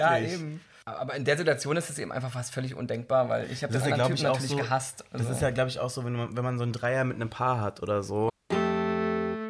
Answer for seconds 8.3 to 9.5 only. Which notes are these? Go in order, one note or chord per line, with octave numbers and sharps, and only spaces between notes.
F2 A3 G4